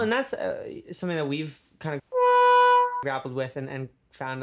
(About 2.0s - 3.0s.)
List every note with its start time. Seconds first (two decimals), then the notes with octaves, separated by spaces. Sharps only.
2.15 B4